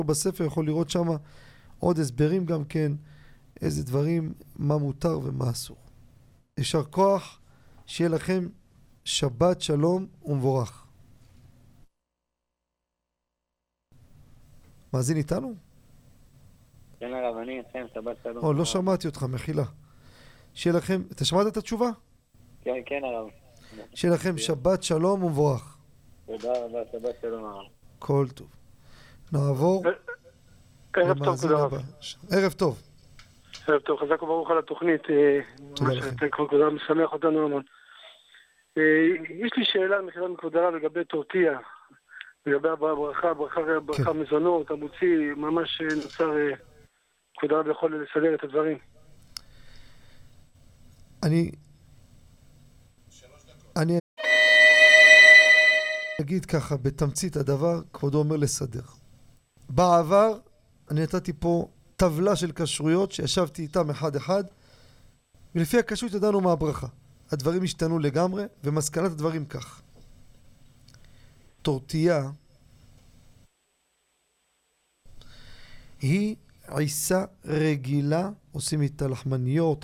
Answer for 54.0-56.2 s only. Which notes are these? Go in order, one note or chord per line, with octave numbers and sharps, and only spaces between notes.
D#5 B6